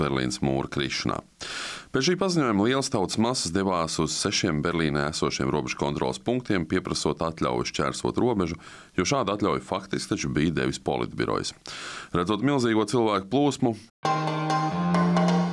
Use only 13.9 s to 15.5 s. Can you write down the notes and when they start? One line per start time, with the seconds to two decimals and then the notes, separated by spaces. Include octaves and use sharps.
14.05 D#3 C4
14.27 D4
14.50 C4
14.72 F2 F3
14.94 D3
15.17 D#3
15.28 D#3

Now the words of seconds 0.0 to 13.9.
Berlīnas mūra krišanā. Pēc šī paziņojuma liels tautas masas devās uz sešiem Berlīnē esošiem robežu kontrolas punktiem, pieprasot atļauju šķērsot robežu, jo šādu atļauju faktiski taču bija devis politbirojas. Redzot milzīgo cilvēku plūsmu,